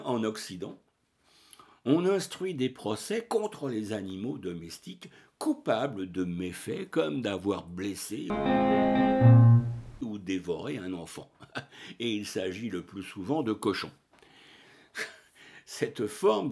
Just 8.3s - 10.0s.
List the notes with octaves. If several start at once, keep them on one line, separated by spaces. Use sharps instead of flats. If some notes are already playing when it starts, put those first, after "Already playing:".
Already playing: G#3 F4
C4
G#3
C4
A#2